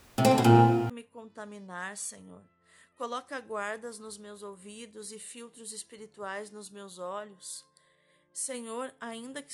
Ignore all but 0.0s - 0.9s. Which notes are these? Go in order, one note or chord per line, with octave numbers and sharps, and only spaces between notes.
C3
C4
D3
B2
A#2